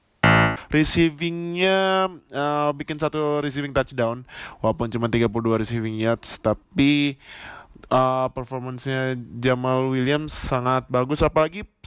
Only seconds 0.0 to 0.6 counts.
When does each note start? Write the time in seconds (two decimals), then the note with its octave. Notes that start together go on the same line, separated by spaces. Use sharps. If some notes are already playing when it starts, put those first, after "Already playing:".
0.23 A1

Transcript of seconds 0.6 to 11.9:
receivingnya uh, bikin satu receiving touchdown, walaupun cuma 32 receiving yards, tapi uh, performancenya Jamal Williams sangat bagus, apalagi